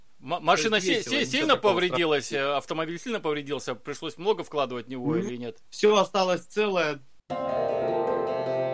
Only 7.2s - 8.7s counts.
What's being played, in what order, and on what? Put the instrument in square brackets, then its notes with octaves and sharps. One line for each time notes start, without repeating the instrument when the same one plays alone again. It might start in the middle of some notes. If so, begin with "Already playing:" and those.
[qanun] C4 [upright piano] D5 F5
[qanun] C3 [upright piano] D#5
[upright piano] A#4 D5
[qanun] C3 [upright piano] A4
[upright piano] G4 A#4
[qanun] F3
[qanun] C4 [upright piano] A4 C5
[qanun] C3
C3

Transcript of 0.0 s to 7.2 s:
М- машина се- се- сильно повредилась, страшного. Э, автомобиль сильно повредился, пришлось много вкладывать в него mm-hmm. или нет? Все осталось целое,